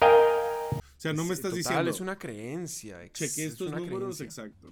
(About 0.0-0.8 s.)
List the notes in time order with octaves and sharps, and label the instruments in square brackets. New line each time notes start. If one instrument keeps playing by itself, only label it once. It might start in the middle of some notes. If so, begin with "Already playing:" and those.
[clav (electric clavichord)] A#4 D#5 F5 G5 G#5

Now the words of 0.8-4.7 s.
O sea, no me estás diciendo. es una creencia. cheque estos números, exacto,